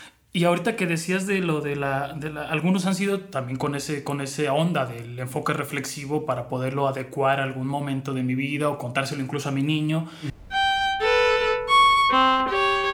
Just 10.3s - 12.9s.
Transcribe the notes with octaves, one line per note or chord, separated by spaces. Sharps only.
G5
A4 B4
C#6
C4
G4 C#5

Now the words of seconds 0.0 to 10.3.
Y ahorita que decías de lo de la, de la- algunos han sido también con ese, con ese onda del enfoque reflexivo para poderlo adecuar a algún momento de mi vida o contárselo incluso a mi niño